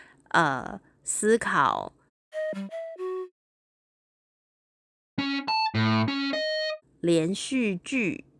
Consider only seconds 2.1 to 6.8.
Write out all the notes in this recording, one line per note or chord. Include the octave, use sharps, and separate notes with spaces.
D#5
G3
E5
F#4
C#4
A5
A2
C#4
D#5